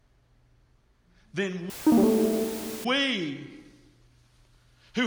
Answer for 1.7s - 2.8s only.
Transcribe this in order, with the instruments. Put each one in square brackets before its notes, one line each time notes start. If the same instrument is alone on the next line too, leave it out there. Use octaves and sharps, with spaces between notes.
[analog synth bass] D#4
A#3
G3
A3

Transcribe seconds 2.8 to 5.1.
we who